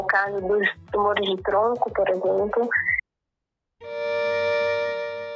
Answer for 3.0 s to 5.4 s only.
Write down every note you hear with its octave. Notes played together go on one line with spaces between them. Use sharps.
A#4 D5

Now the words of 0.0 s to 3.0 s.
caso dos tumores de tronco, por exemplo